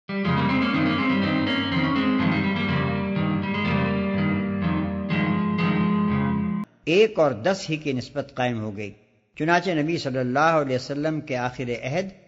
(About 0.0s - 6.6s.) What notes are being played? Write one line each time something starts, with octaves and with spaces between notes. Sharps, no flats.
G3
F2 C#3 F3 G#3
G3 A#3
G#3 C4
A#3 C#4
G2 D#3 C4 D#4
A#3 C#4
G#3 C4
G3
G2 D#3 C4 D#4
A#3 C#4
F2 D#3 C4
C#4
G#3 C4
G2 D#3 F3 G#3
G3
G3
G3 A#3
F2 C#3 G3 A#3
G2 D#3
G3
G#3
F2 C#3 G3 A#3
G2 D#3
F2 D#3
G2 D#3 F3 G#3
G2 D#3 F3 G#3
F2 C#3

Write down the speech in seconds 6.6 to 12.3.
ایک اور دس ہی کی نسبت قائم ہو گئی۔ چنانچہ نبی صلی اللہ علیہ وسلم کے آخر عہد